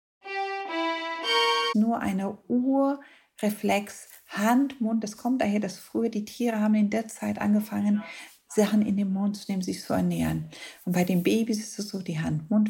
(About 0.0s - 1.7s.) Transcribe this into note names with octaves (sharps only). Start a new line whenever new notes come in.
G4
E4
A#4 C#6 G6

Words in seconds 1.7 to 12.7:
nur eine Urreflex, Hand, Mund, das kommt daher, dass früher die Tiere haben in der Zeit angefangen, Sachen in den Mund zu nehmen, sich zu ernähren. Und bei den Babys ist es so, die Hand-Mund